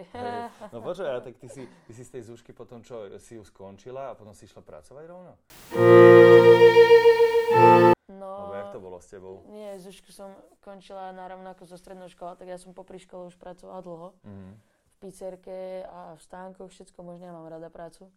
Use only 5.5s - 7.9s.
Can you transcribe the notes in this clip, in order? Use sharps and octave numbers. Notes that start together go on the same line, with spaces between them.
A#2 F3 A#4
A#2 F3 A4